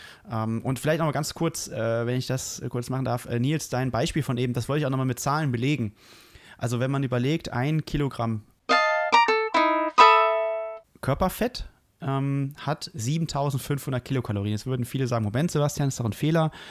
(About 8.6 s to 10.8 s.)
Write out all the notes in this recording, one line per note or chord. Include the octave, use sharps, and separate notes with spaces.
D#5 F5 A5
A#5 D6
A4
D#4 E4
A4 E5 B5 D#6